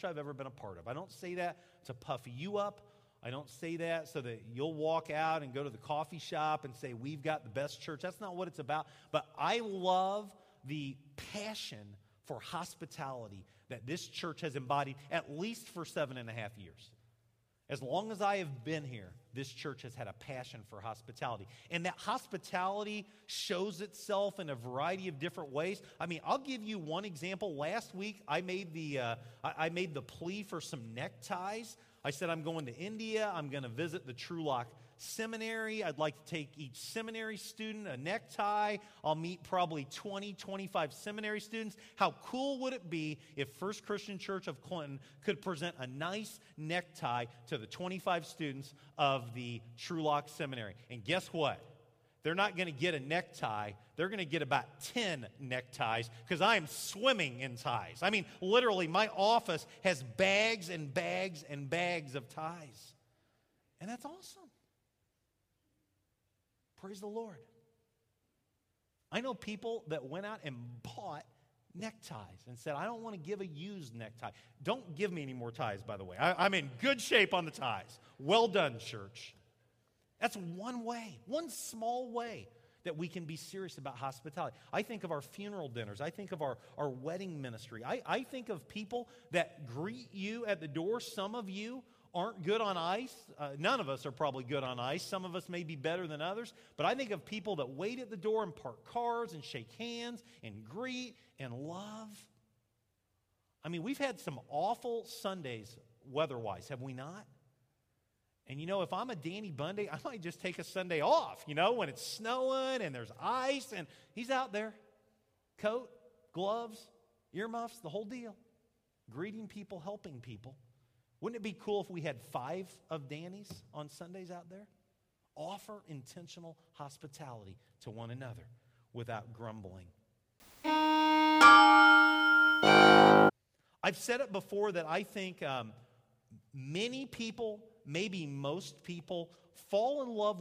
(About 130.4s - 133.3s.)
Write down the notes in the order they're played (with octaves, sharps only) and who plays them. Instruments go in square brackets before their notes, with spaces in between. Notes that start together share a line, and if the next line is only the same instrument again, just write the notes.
[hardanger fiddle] D#4
[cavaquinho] G#5 D6 [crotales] F6
[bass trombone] G#1 [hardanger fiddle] F#5 G5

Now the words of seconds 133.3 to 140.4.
I've said it before that I think um, many people, maybe most people, fall in love